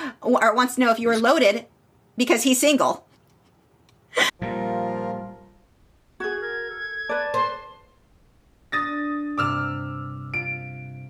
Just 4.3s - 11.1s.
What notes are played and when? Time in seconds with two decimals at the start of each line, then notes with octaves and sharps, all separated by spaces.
4.42 A#2 F3 G3 F4 A#4
6.20 F#4 G#4 G#6
6.41 A#4 G#6
6.70 A4
7.09 B4 D5 A5
7.34 C5 C6
8.72 D4 D#6 A6 A#6
9.38 G2 C3 D6 E6 F6
10.34 F4 D7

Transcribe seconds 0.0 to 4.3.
or wants to know if you are loaded because he's single.